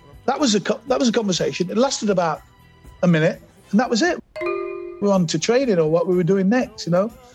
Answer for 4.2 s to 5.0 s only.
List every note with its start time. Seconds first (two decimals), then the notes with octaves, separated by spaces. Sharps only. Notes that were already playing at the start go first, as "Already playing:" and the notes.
4.36 D#5
4.41 F4
4.46 G4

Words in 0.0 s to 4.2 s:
that was a co- that was a conversation. It lasted about a minute, and that was it.